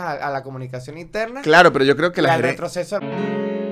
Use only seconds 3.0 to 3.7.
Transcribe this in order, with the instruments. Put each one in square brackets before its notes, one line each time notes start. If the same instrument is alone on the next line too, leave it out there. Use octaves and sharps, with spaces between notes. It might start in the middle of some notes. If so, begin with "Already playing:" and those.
Already playing: [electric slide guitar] C#3 C#4 [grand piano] A3
[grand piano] F#3
G#3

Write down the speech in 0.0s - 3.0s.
a, a la comunicación interna Claro, pero yo creo que y la al retroceso de